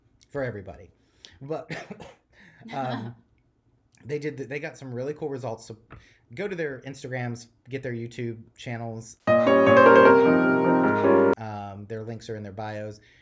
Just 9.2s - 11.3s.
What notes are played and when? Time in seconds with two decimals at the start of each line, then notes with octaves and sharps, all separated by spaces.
9.27 A#2 D#5
9.46 G3 C#4 C#5
9.66 A#2 C#5
9.77 C5
9.86 G3 C#4 A#4
9.96 C5
10.05 C3 A#4
10.25 F3 C4 D#4
10.45 C3
10.64 F3 C4 D#4
10.83 G#2
11.03 G3 C#4 F4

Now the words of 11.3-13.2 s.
Um, their links are in their bios.